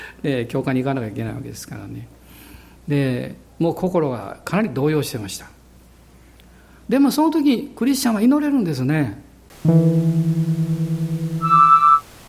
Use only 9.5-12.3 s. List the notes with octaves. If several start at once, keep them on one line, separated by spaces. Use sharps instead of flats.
D#3 E3
D6 E6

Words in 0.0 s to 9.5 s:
ね、教会に行かなきゃいけないわけですからね。でもう心がかなり動揺してました。でもその時クリスチャンは祈れるんですね。